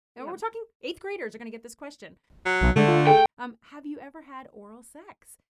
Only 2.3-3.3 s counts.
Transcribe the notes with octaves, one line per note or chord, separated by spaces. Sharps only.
F#3
B1
D3 G#3 A3
F4
G#4 A4 G5